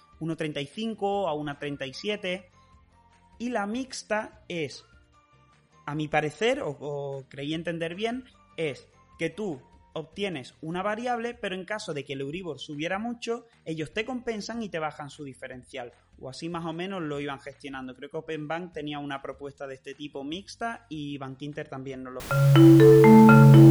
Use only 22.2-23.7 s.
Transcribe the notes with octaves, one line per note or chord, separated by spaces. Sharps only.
C#3
E4
A4
A3
C#3
E4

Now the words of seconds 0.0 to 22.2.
1,35 a 1,37 y la mixta es, a mi parecer, o, creí entender bien, es que tú obtienes una variable, pero en caso de que el Euribor subiera mucho, ellos te compensan y te bajan su diferencial. O así más o menos lo iban gestionando. Creo que OpenBank tenía una propuesta de este tipo mixta y Bankinter también nos lo